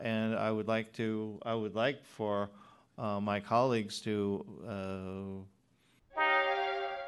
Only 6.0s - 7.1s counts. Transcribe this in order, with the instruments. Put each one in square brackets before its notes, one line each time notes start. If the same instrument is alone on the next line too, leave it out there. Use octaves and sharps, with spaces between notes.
[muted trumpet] D#4 [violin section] G4 C#5 F5